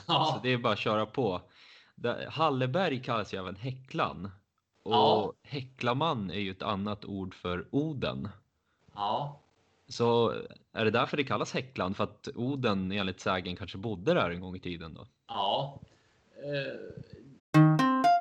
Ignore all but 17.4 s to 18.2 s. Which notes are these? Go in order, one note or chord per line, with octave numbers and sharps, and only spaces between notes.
D#3
C4
F5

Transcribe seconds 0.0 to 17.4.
Ja. Så det är bara att köra på. Halleberg kallas ju även Häcklan. Och Ja. Häcklaman är ju ett annat ord för Oden. Ja, Så är det därför det kallas Häcklan? För att Oden enligt sägen kanske bodde där en gång i tiden då? Ja, eh,